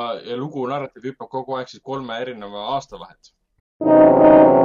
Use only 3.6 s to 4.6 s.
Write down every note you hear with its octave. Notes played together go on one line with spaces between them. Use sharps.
E2 C3 F#3 C#4 D#4
D#4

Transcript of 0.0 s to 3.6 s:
ja lugu narratiiv hüppab kogu aeg siis kolme erineva aasta vahet.